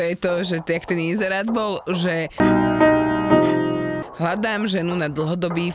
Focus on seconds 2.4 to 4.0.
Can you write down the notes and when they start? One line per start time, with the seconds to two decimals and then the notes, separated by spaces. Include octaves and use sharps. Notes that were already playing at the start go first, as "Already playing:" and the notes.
Already playing: C2 B2 D#4
2.80 D#4
3.30 C3 F3 D#4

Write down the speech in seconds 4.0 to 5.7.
hľadám ženu na dlhodobý